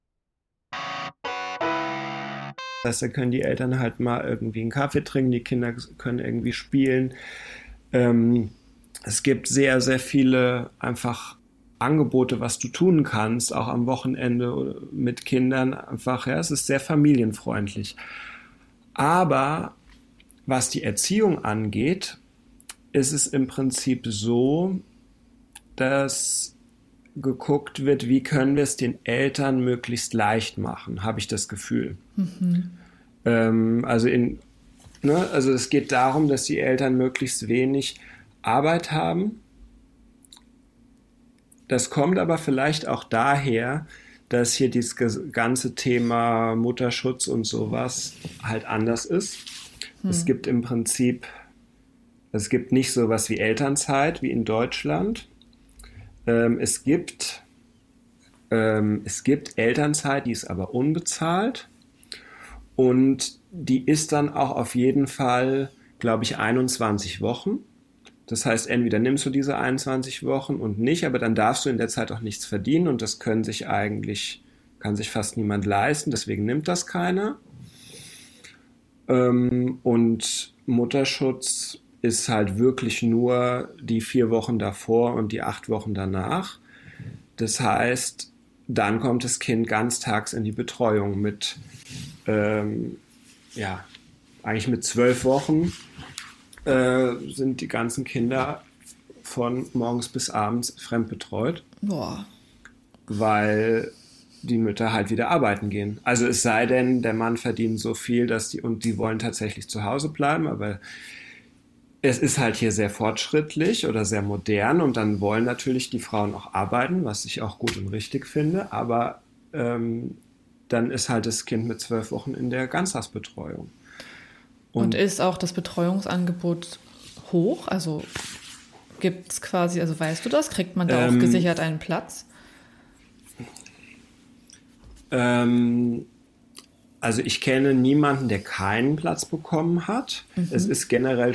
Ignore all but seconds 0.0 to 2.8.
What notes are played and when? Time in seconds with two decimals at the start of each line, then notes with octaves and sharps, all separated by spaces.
0.73 E2 C#3
1.25 C#4 F#4 B4
1.61 C#2 E4 B4
2.58 C5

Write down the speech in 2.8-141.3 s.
heißt, da können die Eltern halt mal irgendwie einen Kaffee trinken, die Kinder können irgendwie spielen. Ähm, es gibt sehr, sehr viele einfach Angebote, was du tun kannst, auch am Wochenende mit Kindern. Einfach, ja, es ist sehr familienfreundlich. Aber was die Erziehung angeht, ist es im Prinzip so, dass geguckt wird, wie können wir es den Eltern möglichst leicht machen, habe ich das Gefühl. Mhm. Ähm, also in, ne, also es geht darum, dass die Eltern möglichst wenig Arbeit haben. Das kommt aber vielleicht auch daher, dass hier dieses ganze Thema Mutterschutz und sowas halt anders ist. Hm. Es gibt im Prinzip, es gibt nicht sowas wie Elternzeit wie in Deutschland. Ähm, es gibt ähm, es gibt Elternzeit, die ist aber unbezahlt und die ist dann auch auf jeden Fall, glaube ich, 21 Wochen. Das heißt, entweder nimmst du diese 21 Wochen und nicht, aber dann darfst du in der Zeit auch nichts verdienen und das können sich eigentlich, kann sich fast niemand leisten, deswegen nimmt das keiner. Ähm, und Mutterschutz ist halt wirklich nur die vier Wochen davor und die acht Wochen danach. Das heißt, dann kommt das Kind ganztags in die Betreuung mit, ähm, ja, eigentlich mit zwölf Wochen äh, sind die ganzen Kinder von morgens bis abends fremdbetreut. Boah. Weil die Mütter halt wieder arbeiten gehen. Also es sei denn, der Mann verdient so viel, dass die und die wollen tatsächlich zu Hause bleiben, aber es ist halt hier sehr fortschrittlich oder sehr modern und dann wollen natürlich die Frauen auch arbeiten, was ich auch gut und richtig finde, aber ähm, dann ist halt das Kind mit zwölf Wochen in der Ganztagsbetreuung. Und, und ist auch das Betreuungsangebot hoch? Also gibt es quasi, also weißt du das? Kriegt man da ähm, auch gesichert einen Platz? Ähm, also ich kenne niemanden, der keinen Platz bekommen hat. Mhm. Es ist generell